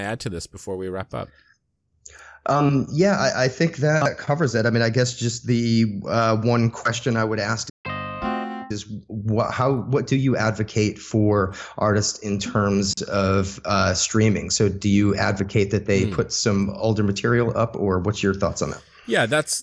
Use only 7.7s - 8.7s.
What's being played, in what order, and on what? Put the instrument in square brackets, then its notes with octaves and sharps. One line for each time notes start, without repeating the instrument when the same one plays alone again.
[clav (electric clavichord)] G1 [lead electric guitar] C5 D#5
[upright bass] A3 [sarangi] C4 [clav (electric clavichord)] F4 F#4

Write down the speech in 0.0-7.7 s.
add to this before we wrap up? Um, yeah, I, I, think that covers it. I mean, I guess just the uh, one question I would ask